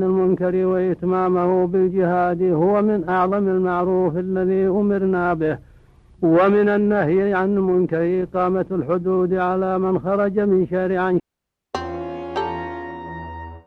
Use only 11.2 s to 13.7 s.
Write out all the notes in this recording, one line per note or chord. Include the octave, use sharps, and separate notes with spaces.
E2 C4 C#4 F4
G4 A4 A#5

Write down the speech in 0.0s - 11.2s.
المنكر وإتمامه بالجهاد هو من أعظم المعروف الذي أمرنا به. ومن النهي عن المنكر إقامة الحدود على من خرج من شرع عن